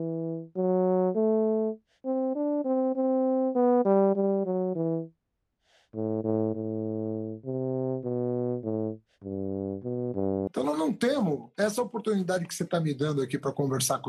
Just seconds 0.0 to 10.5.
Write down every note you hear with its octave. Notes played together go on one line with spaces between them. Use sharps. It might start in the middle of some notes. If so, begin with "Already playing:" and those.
Already playing: E3
F#3
A3
C4
D4
C4
C4
B3
G3
G3
F#3
E3
A2
A2
A2
C3
B2
A2
G2
B2
G2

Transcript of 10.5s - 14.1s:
Então nós não temos essa oportunidade que você está me dando aqui para conversar com